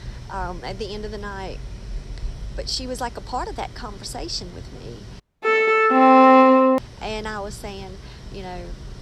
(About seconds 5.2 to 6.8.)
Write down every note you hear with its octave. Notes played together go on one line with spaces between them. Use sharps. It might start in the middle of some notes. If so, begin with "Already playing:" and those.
A4
C4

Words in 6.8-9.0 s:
And I was saying, you know,